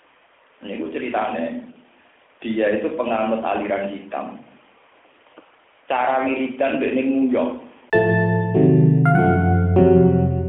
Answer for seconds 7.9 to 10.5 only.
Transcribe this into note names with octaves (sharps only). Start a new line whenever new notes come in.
A2 F3 A3 A5
C3 D#3 F#3 A3
F5
F#2 F3 A3 F#5
F2 C3 F#3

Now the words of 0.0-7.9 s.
Niku ceritanya dia itu penganut aliran hitam. Cara wiridan ning nguyok